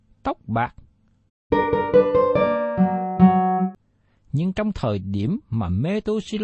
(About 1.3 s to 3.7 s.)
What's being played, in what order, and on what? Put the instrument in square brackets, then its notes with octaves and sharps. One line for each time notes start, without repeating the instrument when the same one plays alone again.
[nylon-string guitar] D4 A#4
A#4
D4 B4
C5
A#3 D5
F#3
F#3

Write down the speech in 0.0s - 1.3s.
tóc bạc.